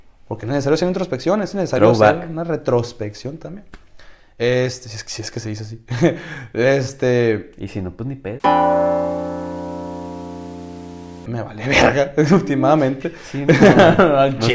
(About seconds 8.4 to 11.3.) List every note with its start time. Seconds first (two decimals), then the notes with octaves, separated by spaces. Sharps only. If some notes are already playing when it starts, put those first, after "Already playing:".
8.44 F2 D4 G5 G#5 B5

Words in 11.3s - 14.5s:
me vale verga, últimamente. Sí, no, no chile.